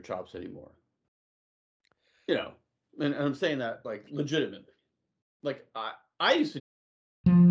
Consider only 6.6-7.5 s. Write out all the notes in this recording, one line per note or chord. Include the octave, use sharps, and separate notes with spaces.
F3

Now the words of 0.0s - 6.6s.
chops anymore. You know, and, and I'm saying that like legitimately. Like I, I used to